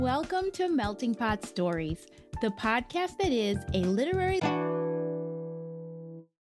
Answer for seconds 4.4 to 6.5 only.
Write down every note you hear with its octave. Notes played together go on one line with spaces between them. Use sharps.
E3 D4 F#4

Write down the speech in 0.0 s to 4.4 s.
welcome to Melting Pot Stories, the podcast that is a literary